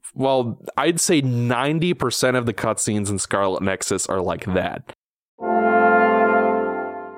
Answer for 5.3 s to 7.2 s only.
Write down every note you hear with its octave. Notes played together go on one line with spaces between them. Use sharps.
G2 A3 C4 F4 A4